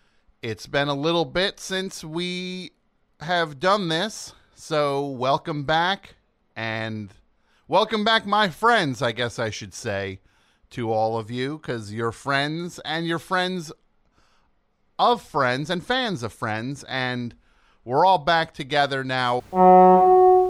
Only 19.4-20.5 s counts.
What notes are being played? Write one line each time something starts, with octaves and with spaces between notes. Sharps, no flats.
F#3
F#4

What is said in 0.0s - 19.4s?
it's been a little bit since we have done this. So, welcome back. And welcome back, my friends, I guess I should say, to all of you, because you're friends and you're friends of friends and fans of friends. And we're all back together now.